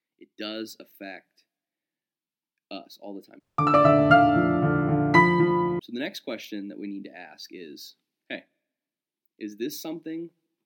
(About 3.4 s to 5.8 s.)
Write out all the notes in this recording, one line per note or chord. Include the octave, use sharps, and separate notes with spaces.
D3 D6
E6
D5 D6
D3 E5 E6
D3 F5 F6
F3
D3
D3
F3 B5 B6
F3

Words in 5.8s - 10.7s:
So the next question that we need to ask is, hey, is this something